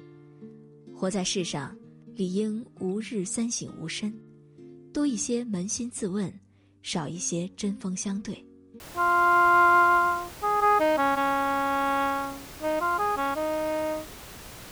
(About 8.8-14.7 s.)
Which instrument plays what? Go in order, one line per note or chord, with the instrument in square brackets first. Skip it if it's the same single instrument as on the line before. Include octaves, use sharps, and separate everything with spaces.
[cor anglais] F4
G#4
G#4
D#4
C#4
C#4
D#4
F4
G#4
C#4
D#4